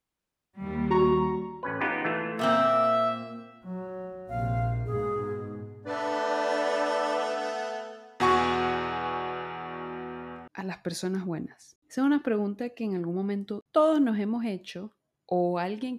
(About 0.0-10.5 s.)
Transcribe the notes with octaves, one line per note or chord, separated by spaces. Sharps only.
D#2 G3
F#4 A#5 C#6
A1 C#4 B4
B3 D#4 F4 G4
E3 A3 F4
A#2 A#3 C4 E5
F#3
A#1 C3 F5
G#2 B2 G#4
A3 B3 D4 B4 D5
E2 B2 F#4 F#5 G#5 C#6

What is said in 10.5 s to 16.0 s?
a las personas buenas? Esa es una pregunta que en algún momento todos nos hemos hecho o alguien